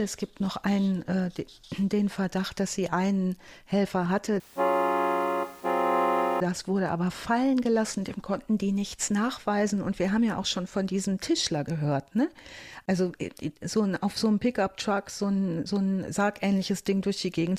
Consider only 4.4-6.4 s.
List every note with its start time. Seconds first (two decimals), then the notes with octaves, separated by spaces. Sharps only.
4.57 F#3 C#4 F4 G#4
5.64 F#3 C4 F4 G#4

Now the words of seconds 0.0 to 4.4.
Es gibt noch einen, äh, de- den Verdacht, dass sie einen Helfer hatte.